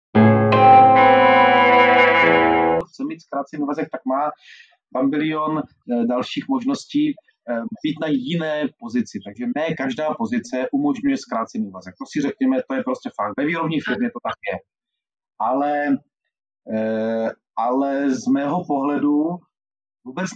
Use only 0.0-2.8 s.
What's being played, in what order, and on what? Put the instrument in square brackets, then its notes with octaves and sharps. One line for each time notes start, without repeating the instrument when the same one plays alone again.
[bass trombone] C#2 [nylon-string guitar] A2 G#4
[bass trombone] F#1 [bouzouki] C4
[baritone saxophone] E3 [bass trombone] B3
[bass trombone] E2